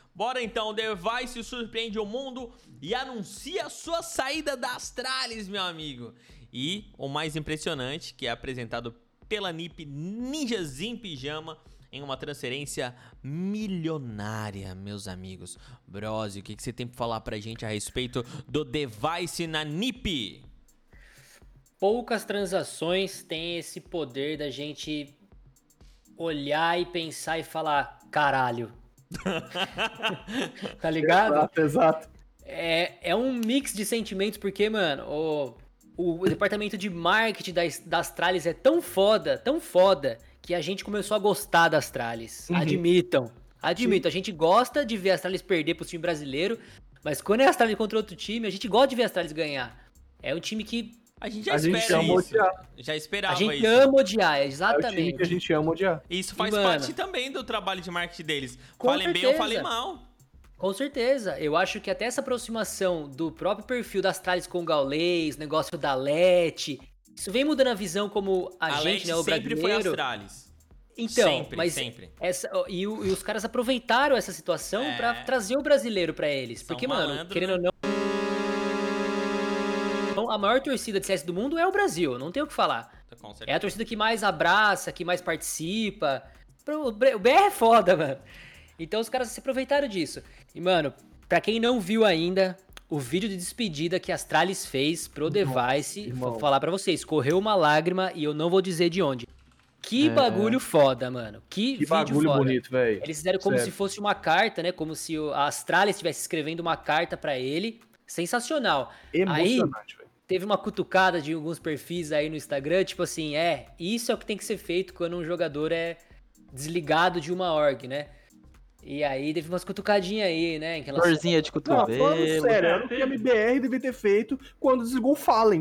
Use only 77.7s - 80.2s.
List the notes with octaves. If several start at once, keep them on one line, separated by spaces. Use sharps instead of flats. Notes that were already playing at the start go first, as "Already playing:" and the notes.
G3 G#3 C#4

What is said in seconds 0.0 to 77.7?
Bora então, o Device surpreende o mundo e anuncia a sua saída das tralhas, meu amigo. E o mais impressionante, que é apresentado pela NiP Ninjas em Pijama em uma transferência milionária, meus amigos. Brose, o que, que você tem pra falar pra gente a respeito do Device na NiP? Poucas transações têm esse poder da gente olhar e pensar e falar, caralho. tá ligado? Exato, exato. É, é um mix de sentimentos, porque, mano, o, o departamento de marketing das, das Astralis é tão foda, tão foda, que a gente começou a gostar das Astralis. Uhum. Admitam. Admitam, a gente gosta de ver a Astralis perder pro time brasileiro, mas quando é a Astralis contra outro time, a gente gosta de ver a Astralis ganhar. É um time que A gente já A gente espera ama isso. odiar. Já a esperava gente isso. ama odiar, É o time exatamente. que a gente ama odiar. Isso faz mano, parte também do trabalho de marketing deles. Com falem bem ou certeza. falem mal. Com certeza. Eu acho que até essa aproximação do próprio perfil das Astralis com o Gaulês, negócio da LET, isso vem mudando a visão como a, A gente, né, o sempre foi brasileiro. Astralis. Então, Sempre, mas sempre. Essa, e, o- e os caras aproveitaram essa situação É. pra trazer o brasileiro pra eles. São Porque, mano, querendo né?